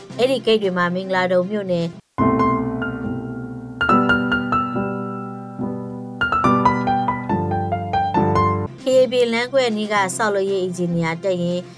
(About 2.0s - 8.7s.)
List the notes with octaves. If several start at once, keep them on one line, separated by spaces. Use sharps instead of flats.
C2 B2 A3 C4 C6
C6
F6
C2 B2 A3 C4
F6
B2 G3 B3 E6
F6
F6
E6
B2 G3 B3
B2 G3 B3
F6
E6
B2 G3 B3 D6
B5
G5
B5
G2 D3 F3 A5
G5
F5
G5
G2 D3 F3 A5
C6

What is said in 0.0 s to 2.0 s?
အဲ့ဒီဂိတ်တွေမှာမင်္ဂလာတုံမြို့နယ်